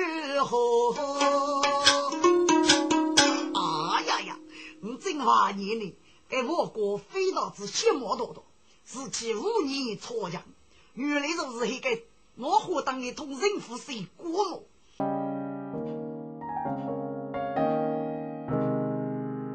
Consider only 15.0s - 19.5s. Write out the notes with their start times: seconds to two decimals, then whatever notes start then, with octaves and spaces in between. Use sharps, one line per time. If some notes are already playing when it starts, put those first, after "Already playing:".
Already playing: C#3 G3 C#4 D#5 G5
15.73 D#3 A#3 C#4
16.41 A#5
16.49 G#5
16.56 G5
16.65 C#3 G#3 C4 C#5 F5
16.88 A#4 C#5
17.34 C#5 F5
17.56 D#3 A#3 C#4 D#5 G5
18.48 C3 D#3 G#3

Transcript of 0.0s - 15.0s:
何？你真话你呢？给我国飞刀子血毛多多，是其五年错将，原来就是一个我和当一通人夫谁过目？